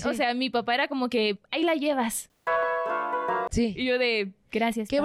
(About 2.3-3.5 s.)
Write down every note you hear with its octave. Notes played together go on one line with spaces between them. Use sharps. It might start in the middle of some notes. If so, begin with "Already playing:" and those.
B4 C#5 E5
C#6
A3 D4 F4
B4
F#3 A#3 F5 A#5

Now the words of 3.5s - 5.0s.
Sí. Y yo de, gracias. ¿Qué pa".